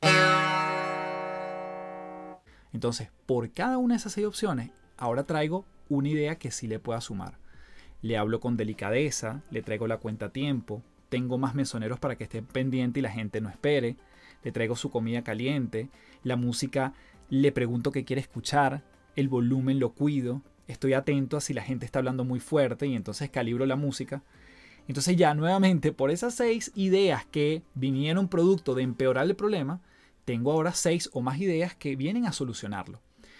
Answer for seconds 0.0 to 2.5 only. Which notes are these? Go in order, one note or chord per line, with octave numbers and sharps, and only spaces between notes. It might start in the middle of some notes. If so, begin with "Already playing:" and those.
D#3 F#3